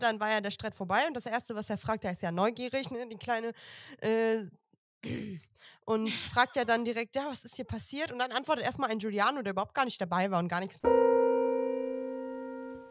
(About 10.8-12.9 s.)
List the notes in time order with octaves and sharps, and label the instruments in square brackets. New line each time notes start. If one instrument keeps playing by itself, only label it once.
[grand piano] C4 A#4 B4